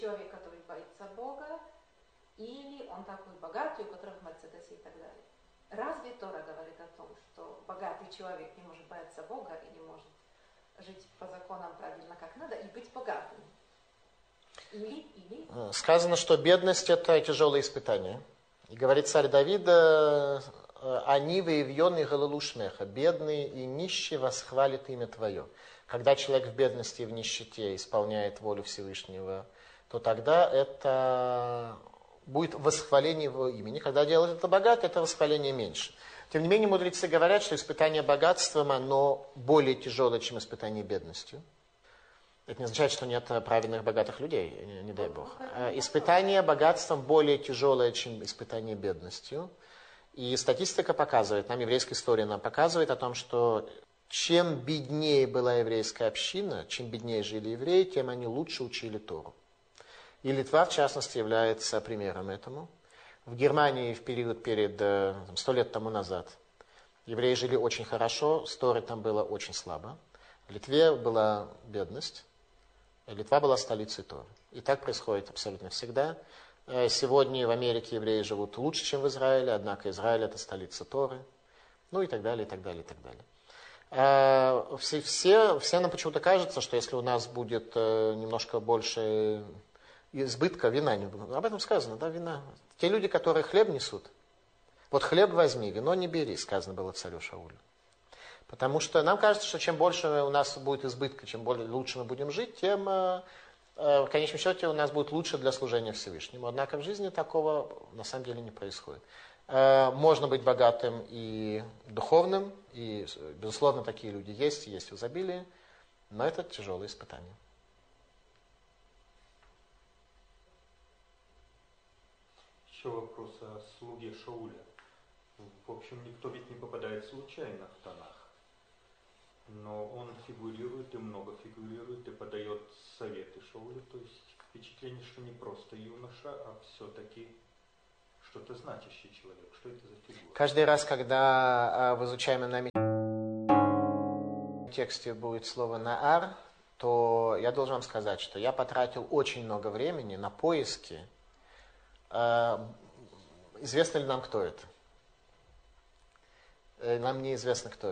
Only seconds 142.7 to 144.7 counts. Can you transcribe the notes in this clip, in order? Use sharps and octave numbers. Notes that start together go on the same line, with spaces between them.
A2
G#2 D3 G#3 C#4